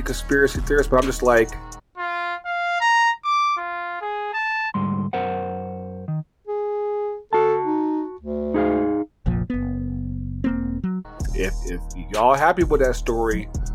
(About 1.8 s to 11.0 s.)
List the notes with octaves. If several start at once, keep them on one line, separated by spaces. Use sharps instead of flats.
F4
F5
A#5
D6
F4
G#4
A5
D2 G#2 G3 C6
F#2 A#4 C5 F#5
D#3
G#4
F#4 A4 A5
D#4
D2
D#4 G#4 F5
F1 A#1 A#2 F3
F#1 B3
E1 A#3 C4
F#3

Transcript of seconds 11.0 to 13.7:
if if y'all happy with that story,